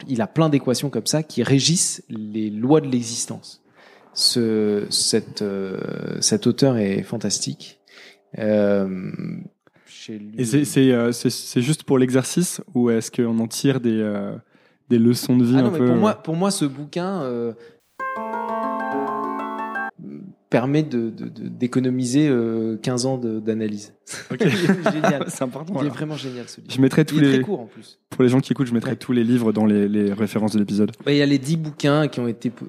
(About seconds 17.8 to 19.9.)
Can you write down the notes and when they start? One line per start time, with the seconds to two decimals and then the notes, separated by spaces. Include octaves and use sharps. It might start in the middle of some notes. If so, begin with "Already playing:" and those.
17.99 C5
18.16 A3
18.33 A#4
18.48 A3
18.63 C4
18.80 G5
18.91 C#3
19.07 C6
19.24 F#4
19.39 E5
19.58 A5
19.75 G5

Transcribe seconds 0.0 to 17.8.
Il a plein d'équations comme ça qui régissent les lois de l'existence. Ce, cette, euh, cet auteur est fantastique. Euh, Et c'est c'est euh, c'est- juste pour l'exercice ou est-ce qu'on en tire des, euh, des leçons de vie Ah un mais peu pour moi, pour moi, ce bouquin